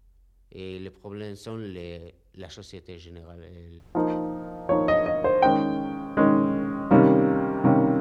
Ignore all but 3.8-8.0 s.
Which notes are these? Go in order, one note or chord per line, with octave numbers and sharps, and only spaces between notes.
F3 A#3 D#4
F3 A#3 D#4 C#5
D#5
D#5
C5
D#3 G#3 C#4 G5
D#3 G#3 C#4
C3 D#3 G3 A#3 C#4
C3 D#3 G3 A#3 C#4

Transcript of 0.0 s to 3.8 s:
et les problèmes sont la société générale,